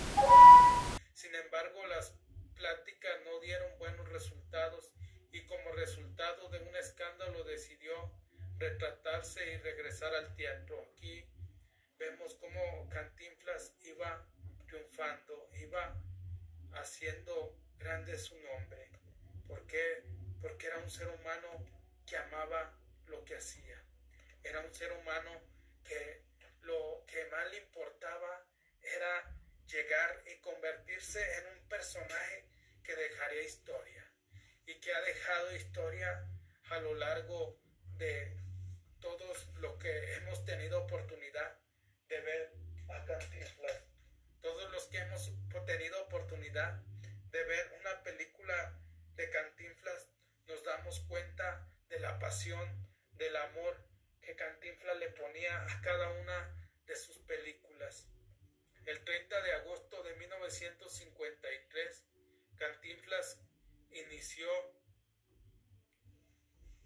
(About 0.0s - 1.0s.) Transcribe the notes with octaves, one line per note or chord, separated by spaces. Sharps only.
G#5
C#5
B5